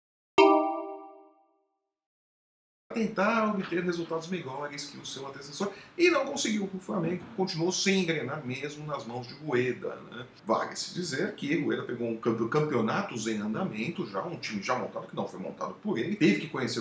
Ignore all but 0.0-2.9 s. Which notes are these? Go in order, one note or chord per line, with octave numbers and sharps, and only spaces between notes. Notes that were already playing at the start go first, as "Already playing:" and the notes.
D#4 E4 G4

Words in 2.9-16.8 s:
tentar obter resultados melhores que o seu antecessor e não conseguiu. O Flamengo continuou sem engrenar mesmo nas mãos de Rueda. Né? Vale-se dizer que Rueda pegou um campeonatos em andamento, já um time já montado, que não foi montado por ele, teve que conhecer